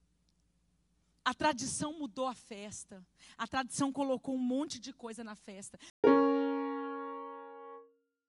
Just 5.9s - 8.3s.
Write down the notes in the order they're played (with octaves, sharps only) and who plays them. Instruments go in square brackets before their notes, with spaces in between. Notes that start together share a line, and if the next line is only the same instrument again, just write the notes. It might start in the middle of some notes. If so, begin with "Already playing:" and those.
[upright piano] C#4 A#4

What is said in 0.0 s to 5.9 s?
A tradição mudou a festa. A tradição colocou um monte de coisa na festa.